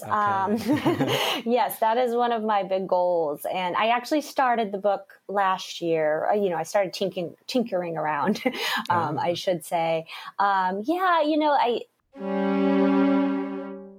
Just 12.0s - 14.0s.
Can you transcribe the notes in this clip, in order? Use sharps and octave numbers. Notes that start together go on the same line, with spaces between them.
G3 C#4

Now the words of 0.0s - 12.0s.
Okay. Um, yes, that is one of my big goals. And I actually started the book last year. Uh, you know, I started tinkering, tinkering around, um, I oh. should say. Um, yeah, you know, I,